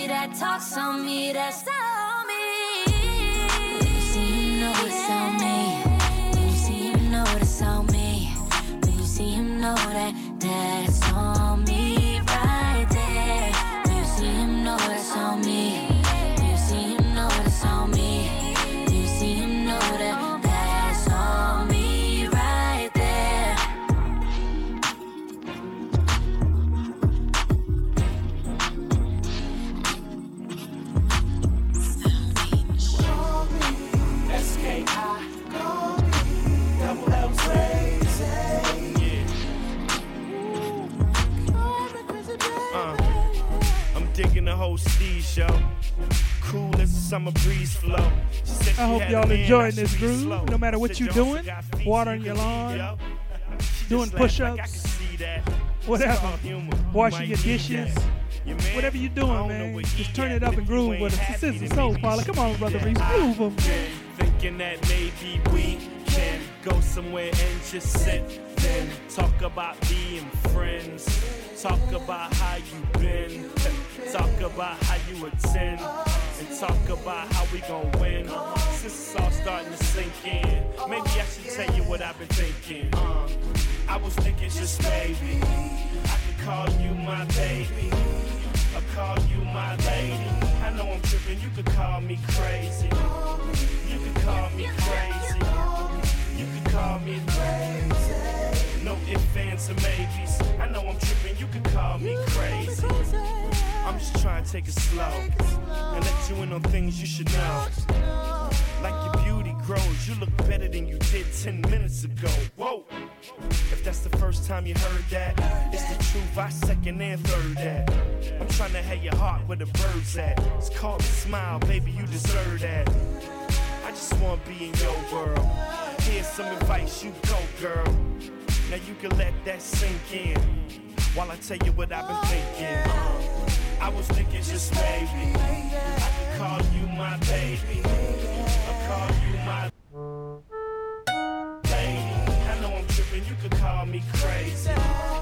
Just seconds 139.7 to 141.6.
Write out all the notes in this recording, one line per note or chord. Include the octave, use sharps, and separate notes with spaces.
D3
A4
D#4 F#5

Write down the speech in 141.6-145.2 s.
Know you can call me crazy.